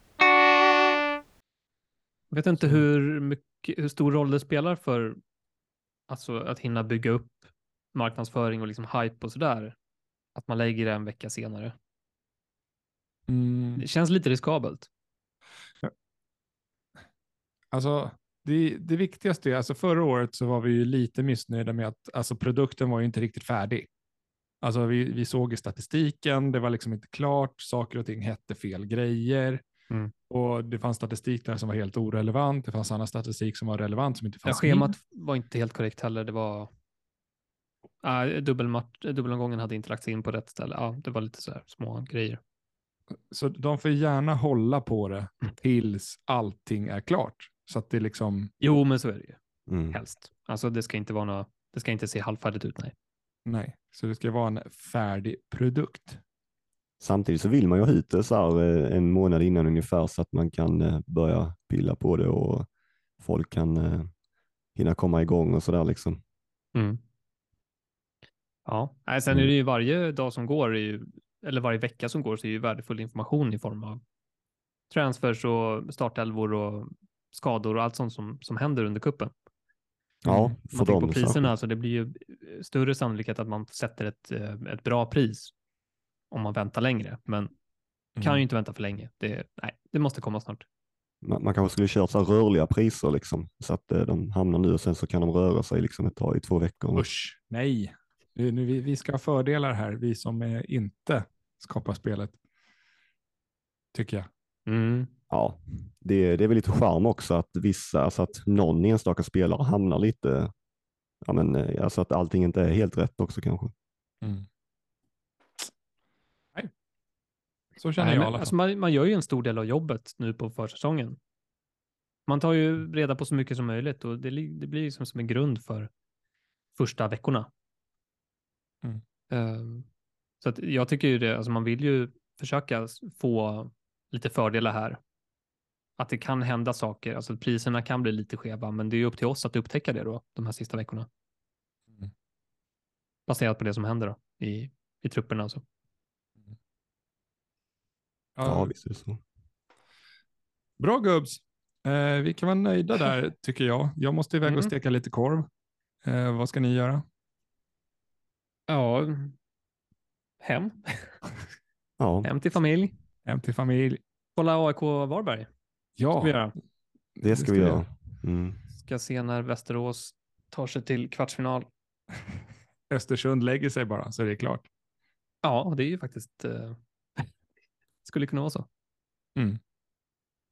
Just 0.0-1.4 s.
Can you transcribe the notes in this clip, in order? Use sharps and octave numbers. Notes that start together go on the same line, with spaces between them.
D4 F#4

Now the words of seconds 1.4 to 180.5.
Jag vet inte hur, mycket, hur stor roll det spelar för alltså, att hinna bygga upp marknadsföring och liksom hype och sådär, att man lägger det en vecka senare. Mm. Det känns lite riskabelt. Alltså, det, det viktigaste är, alltså förra året så var vi ju lite missnöjda med att alltså produkten var ju inte riktigt färdig. Alltså vi, vi såg i statistiken, det var liksom inte klart, saker och ting hette fel grejer. Mm. Och det fanns statistik där som var helt orelevant, det fanns annan statistik som var relevant som inte Ja, fanns schemat var inte helt korrekt heller. Det var... Ja, dubbelmatch, dubbelomgången hade inte lagts in på rätt ställe. Ja, det var lite så här små grejer. Så de får gärna hålla på det Mm. tills allting är klart. Så att det liksom, Jo, men så är det ju. Mm. Helst. Alltså det ska inte vara något, det ska inte se halvfärdigt ut, nej. nej, så det ska vara en färdig produkt. Samtidigt så vill man ju ha ut det så här eh, en månad innan ungefär så att man kan eh, börja pilla på det och folk kan eh, hinna komma igång och sådär liksom. Mm. Ja, nej, sen är det ju varje dag som går, eller varje vecka som går, så är ju värdefull information i form av transfers och startelvor och skador och allt sånt som, som händer under kuppen. Ja, Mm. för Man dem på priserna, särskilt. så det blir ju större sannolikhet att man sätter ett, ett bra pris om man väntar längre. Men kan Mm. ju inte vänta för länge. Det, nej, det måste komma snart. Man, man kanske skulle köra så här rörliga priser liksom, så att eh, de hamnar nu och sen så kan de röra sig liksom ett tag i två veckor. Usch, nej. Nu, nu, vi, vi ska ha fördelar här, vi som är inte skapar spelet. Tycker jag. Mm. Ja, det, det är väl lite charm också att vissa, alltså att någon enstaka spelare hamnar lite, ja men eh, alltså att allting inte är helt rätt också kanske. Mm. Nej. Så känner Nej, jag men, alltså, man, man gör ju en stor del av jobbet nu på försäsongen. Man tar ju reda på så mycket som möjligt och det, det blir liksom som en grund för första veckorna. Mm. Ehm, så att jag tycker ju det, alltså man vill ju försöka få lite fördelar här. Att det kan hända saker, alltså priserna kan bli lite skeva, men det är ju upp till oss att upptäcka det då, de här sista veckorna. Mm. Baserat på det som händer då, i, i trupperna alltså. Ja, visst är det så. bra gubbs. Eh, vi kan vara nöjda där tycker jag. Jag måste iväg och Mm. steka lite korv. Eh, vad ska ni göra? Ja, hem. Ja, Hem till familj. Hem till familj? Kolla AIK Varberg. Ja, Ska vi göra. det ska vi göra. Mm. Ska se när Västerås tar sig till kvartsfinal. Östersund lägger sig bara så är det klart. Ja, det är ju faktiskt... Eh, skulle kunna vara så. Mm.